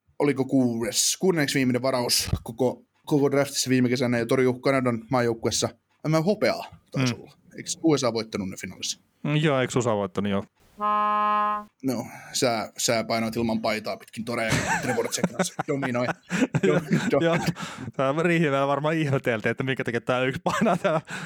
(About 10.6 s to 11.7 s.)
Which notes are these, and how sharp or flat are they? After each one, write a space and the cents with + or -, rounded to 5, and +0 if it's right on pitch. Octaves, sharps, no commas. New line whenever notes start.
G#3 +15